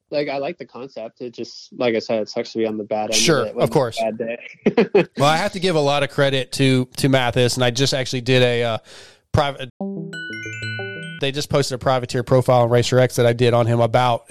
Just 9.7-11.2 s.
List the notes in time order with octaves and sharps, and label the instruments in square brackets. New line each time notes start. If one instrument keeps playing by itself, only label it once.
[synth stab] G3
E3
[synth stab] E3 [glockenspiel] F#6 F#7
[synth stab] A2 [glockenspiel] C7
[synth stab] A2 [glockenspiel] D7
[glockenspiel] E7
[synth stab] A2 [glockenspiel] F#6 F#7
[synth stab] G3
E3
[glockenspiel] G7